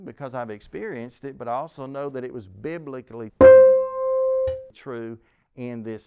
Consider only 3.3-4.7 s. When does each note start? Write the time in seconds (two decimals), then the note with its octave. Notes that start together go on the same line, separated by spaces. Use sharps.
3.41 C5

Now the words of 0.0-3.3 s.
Because I've experienced it, but I also know that it was biblically